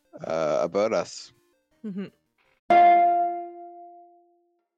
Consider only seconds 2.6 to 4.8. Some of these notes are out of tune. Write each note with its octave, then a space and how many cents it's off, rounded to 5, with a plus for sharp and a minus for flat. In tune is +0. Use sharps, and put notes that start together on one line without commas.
F4 -15 F5 +0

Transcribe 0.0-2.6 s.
uh, about us. Mhm.